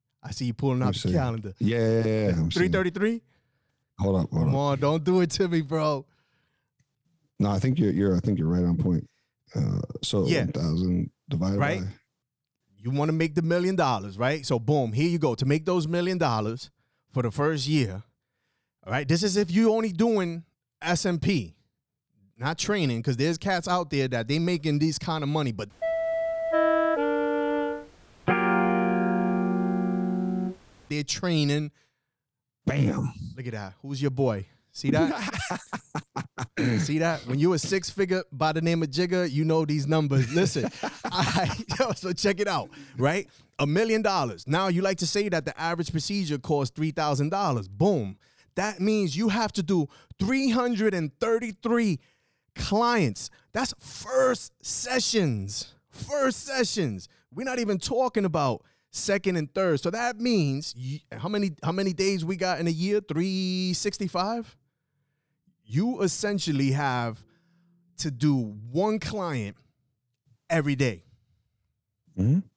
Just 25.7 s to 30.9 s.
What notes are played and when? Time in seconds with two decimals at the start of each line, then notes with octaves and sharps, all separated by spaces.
25.82 E5
26.53 E4 D#5
26.97 D4 A#4
28.28 F#3 A#3 F4 G4 A#4